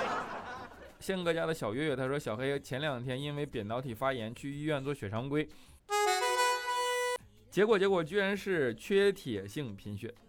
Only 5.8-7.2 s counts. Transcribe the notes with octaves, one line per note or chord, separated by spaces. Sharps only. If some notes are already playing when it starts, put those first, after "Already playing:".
G#4
F#4
B4
B4
B4